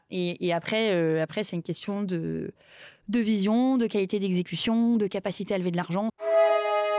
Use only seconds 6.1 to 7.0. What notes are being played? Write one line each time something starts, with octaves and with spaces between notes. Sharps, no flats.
G#4 E5
D#5
E5
D#5
D#5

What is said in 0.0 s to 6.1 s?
Et, après, euh, après, c'est une question de, de vision, de qualité d'exécution, de capacité à lever de l'argent.